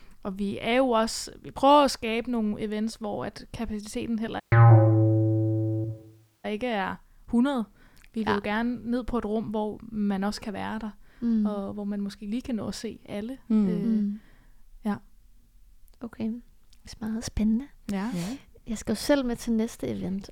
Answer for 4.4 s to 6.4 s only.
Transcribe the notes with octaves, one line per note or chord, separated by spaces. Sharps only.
A#2
A2